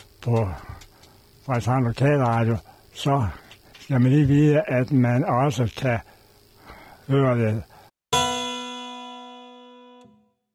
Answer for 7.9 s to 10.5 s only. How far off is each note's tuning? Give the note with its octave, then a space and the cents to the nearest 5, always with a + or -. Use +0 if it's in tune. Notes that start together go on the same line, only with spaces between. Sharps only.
B3 +0 B4 +0 F5 -40